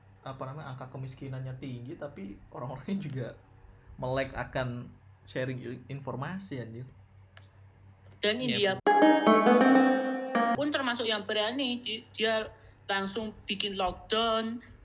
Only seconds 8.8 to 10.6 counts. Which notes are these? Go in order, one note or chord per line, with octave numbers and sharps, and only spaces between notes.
G#4
D#4
A3
B3
C4
C4
A#3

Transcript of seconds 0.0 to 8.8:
apa namanya angka kemiskinannya tinggi tapi orang-orangnya juga melek akan sharing informasi anjir Dan Iya, India benar.